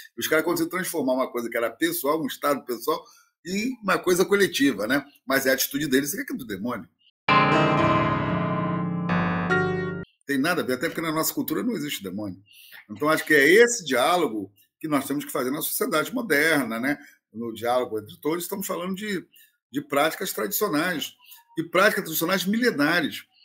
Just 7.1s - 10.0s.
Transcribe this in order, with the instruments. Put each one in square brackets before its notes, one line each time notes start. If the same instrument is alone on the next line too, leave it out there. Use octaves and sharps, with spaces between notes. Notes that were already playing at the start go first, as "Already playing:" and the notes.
[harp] F1 A#1 G#5 [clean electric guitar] D3 G#3 C4 [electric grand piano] C6 D7
[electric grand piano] D#3 E4 D#5
[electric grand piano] B1 E4 D#5 [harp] E2 A2
[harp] F3 A3 D#4
[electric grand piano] G1 [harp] F3 F#6 C#7
[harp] G1 G4 D#7 [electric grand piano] F#4 F6 A#6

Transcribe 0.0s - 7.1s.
Os caras conseguem transformar uma coisa que era pessoal, um estado pessoal, em uma coisa coletiva, né? Mas é a atitude deles que é do demônio.